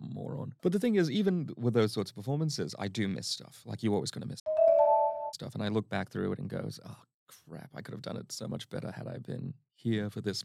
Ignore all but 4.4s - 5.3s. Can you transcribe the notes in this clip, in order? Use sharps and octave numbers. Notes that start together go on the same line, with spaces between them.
D#5
E5
D5
A5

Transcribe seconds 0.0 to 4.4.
moron. But the thing is, even with those sorts of performances, I do miss stuff. Like you're always going to miss